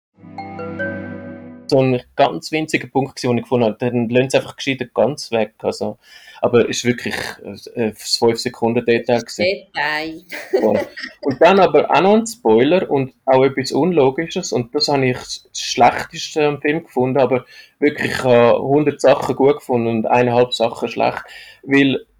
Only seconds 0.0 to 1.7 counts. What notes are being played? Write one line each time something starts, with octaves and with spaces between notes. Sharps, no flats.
G2 E3 B3
G5
B4
C#5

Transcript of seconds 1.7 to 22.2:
so ein ganz winziger Punkt, den ich gefunden habe, dann lassen sie einfach gescheiter ganz weg. Also aber es ist wirklich äh, das 5-Sekunden-Detail. Detail. und dann aber auch noch ein Spoiler und auch etwas Unlogisches und das habe ich das Schlechteste am Film gefunden, aber wirklich ich habe 100 Sachen gut gefunden und eineinhalb Sachen schlecht, weil